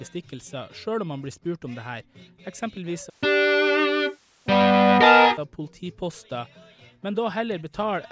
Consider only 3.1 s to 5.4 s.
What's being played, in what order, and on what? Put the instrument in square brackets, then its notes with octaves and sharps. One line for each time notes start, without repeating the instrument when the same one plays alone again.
[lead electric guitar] D4 [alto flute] G4
[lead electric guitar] G2 G3 [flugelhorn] B3 [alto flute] D5
[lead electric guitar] G4 G#5 [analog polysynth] A#4 A5 [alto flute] D#5